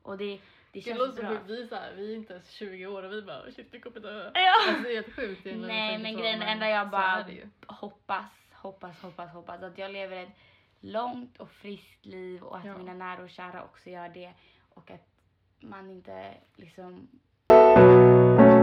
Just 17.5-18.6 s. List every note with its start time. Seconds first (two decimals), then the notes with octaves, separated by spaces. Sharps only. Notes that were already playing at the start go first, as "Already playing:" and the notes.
Already playing: B3 F#4 A4 E5
17.76 B2 F#3 B3
18.36 F#3 A3 C#4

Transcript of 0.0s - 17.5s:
Och det, det Det känns låter bra. sjukt. Vi är, så här, vi är inte ens 20 år och vi bara shit vi kommer dö. Ja. Alltså, det är helt sjukt. Nej, men grejen är enda jag bara- hoppas, hoppas, hoppas, hoppas att jag lever ett långt och friskt liv och att Ja. mina nära och kära också gör det och att man inte liksom